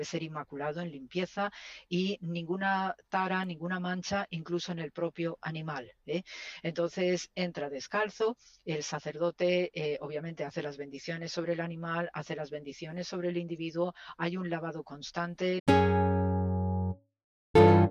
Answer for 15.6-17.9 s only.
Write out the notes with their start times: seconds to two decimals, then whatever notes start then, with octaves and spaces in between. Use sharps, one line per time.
15.68 F#2 C#4 G#4
17.55 G2 E3 C#4 F4 A4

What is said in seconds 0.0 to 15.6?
ser inmaculado en limpieza y ninguna tara, ninguna mancha, incluso en el propio animal. ¿eh? Entonces entra descalzo, el sacerdote eh, obviamente hace las bendiciones sobre el animal, hace las bendiciones sobre el individuo, hay un lavado constante